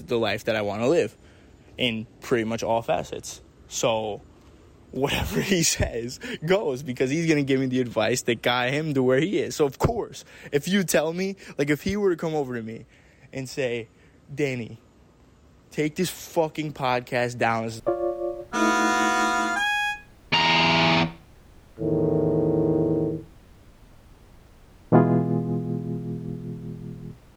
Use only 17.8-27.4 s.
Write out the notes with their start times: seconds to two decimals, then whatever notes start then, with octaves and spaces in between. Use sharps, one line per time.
17.87 F4 C#5 D5
18.54 A3 B3 D#4 E4 F#4 F5
19.56 G#5
20.33 E2 A#5
21.80 E2 A2 D#3
24.92 B2 E3 G#3 B3 F4 G#4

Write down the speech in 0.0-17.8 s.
the life that I want to live in pretty much all facets. So whatever he says goes because he's going to give me the advice that got him to where he is. So of course, if you tell me, like if he were to come over to me and say, "Danny, take this fucking podcast down as